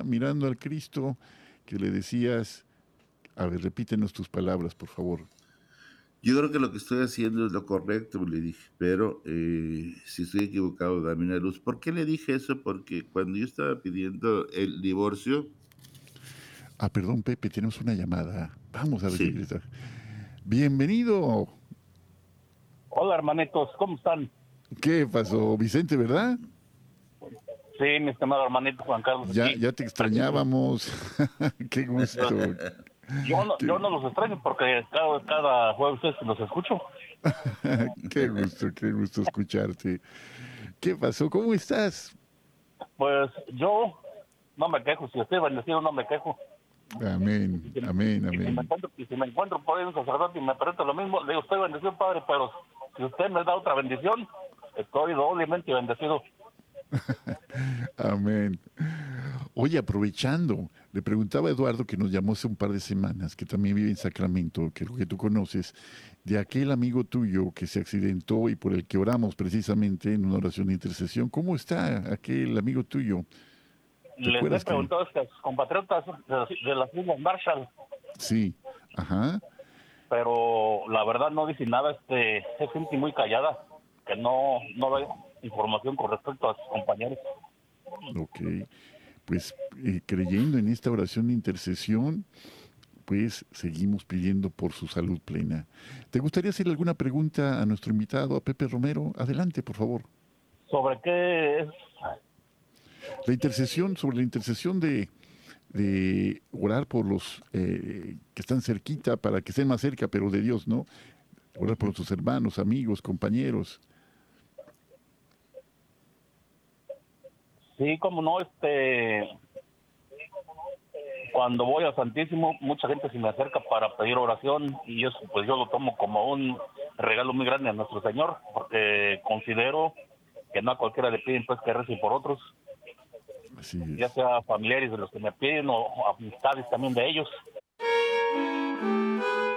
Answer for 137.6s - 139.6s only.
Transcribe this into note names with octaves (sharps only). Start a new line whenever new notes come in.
A#4 C#5
C#4 E4
A3 G4
G#4 B4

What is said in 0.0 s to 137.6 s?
Mirando al Cristo que le decías, a ver, repítenos tus palabras, por favor. Yo creo que lo que estoy haciendo es lo correcto, le dije, pero eh, si estoy equivocado, dame una luz. ¿Por qué le dije eso? Porque cuando yo estaba pidiendo el divorcio... Ah, perdón, Pepe, tenemos una llamada. Vamos a ver Bienvenido. Hola, hermanitos, ¿cómo están? ¿Qué pasó? Vicente, ¿verdad? Sí, mi estimado hermanito Juan Carlos. Ya, ya te extrañábamos. Qué gusto. Yo no, yo no los extraño porque cada, cada jueves los escucho. qué gusto, qué gusto escucharte. ¿Qué pasó? ¿Cómo estás? Pues yo no me quejo, si estoy bendecido no me quejo. Amén, amén, amén. Si me encuentro, si me encuentro por ahí un sacerdote y me pregunta lo mismo, le digo, estoy bendecido, Padre, pero si usted me da otra bendición, estoy doblemente bendecido. Amén. Oye, aprovechando, le preguntaba a Eduardo, que nos llamó hace un par de semanas, que también vive en Sacramento, que que tú conoces, de aquel amigo tuyo que se accidentó y por el que oramos precisamente en una oración de intercesión. ¿Cómo está aquel amigo tuyo? Le he preguntado a sus compatriotas de las Islas Marshall. Sí, ajá. Pero la verdad no dice nada, este, se siente muy callada, que no, no información con respecto a sus compañeros. Ok, pues eh, creyendo en esta oración de intercesión, pues seguimos pidiendo por su salud plena. ¿Te gustaría hacerle alguna pregunta a nuestro invitado, a Pepe Romero? Adelante, por favor. ¿Sobre qué es? La intercesión, sobre la intercesión de, orar por los eh, que están cerquita para que estén más cerca, pero de Dios, ¿no? orar por tus hermanos, amigos, compañeros. Sí, como no, este, cuando voy a Santísimo, mucha gente se me acerca para pedir oración y eso pues yo lo tomo como un regalo muy grande a nuestro Señor, porque considero que no a cualquiera le piden pues que rece por otros, ya sea familiares de los que me piden o amistades también de ellos,